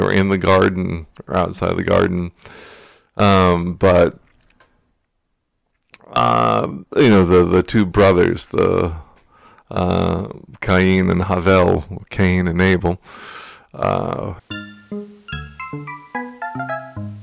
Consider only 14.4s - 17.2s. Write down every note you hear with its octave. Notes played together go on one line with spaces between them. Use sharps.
G#2 F6 A6
G#3
F6
D2 E6 G#6
C6 E6
D3
B5 D6
B3 G#5 B5
F5 A5
C3 F5
E5 G#5
G#2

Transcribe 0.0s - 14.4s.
were in the garden or outside the garden, um, but uh, you know the the two brothers, the uh, Cain and Havel, Cain and Abel. Uh,